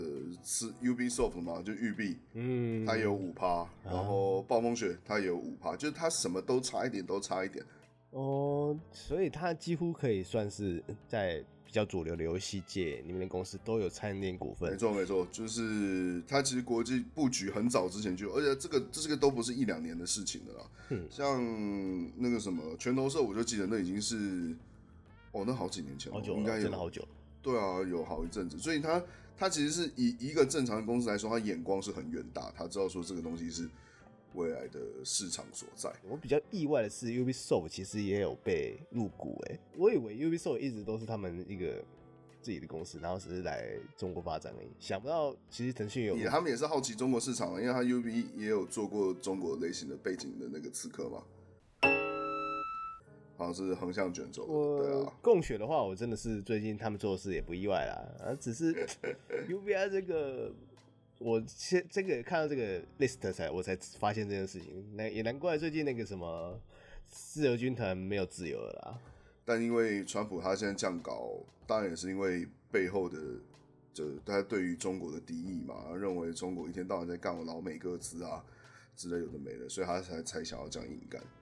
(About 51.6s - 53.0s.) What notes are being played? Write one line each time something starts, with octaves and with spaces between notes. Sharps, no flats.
D#3 C#4 G#4 E6 E7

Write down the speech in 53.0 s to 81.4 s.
好像是横向卷轴。我对啊，共选的话，我真的是最近他们做的事也不意外啦。啊，只是 UBI 这个。我先这个看到这个 list 才我才发现这件事情，那也难怪最近那个什么 自由军团没有自由了啦。但因为川普他现在降高，当然也是因为背后的就他对于中国的敌意嘛，认为中国一天到晚在干我老美各自啊之类有的没的，所以他才才想要这样硬干。